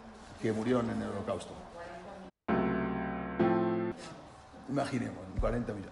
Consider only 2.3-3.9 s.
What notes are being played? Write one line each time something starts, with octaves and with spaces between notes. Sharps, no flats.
C#2 C3 F#3 A3
A2 F3 A3 C4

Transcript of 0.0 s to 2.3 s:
que murieron en el holocausto.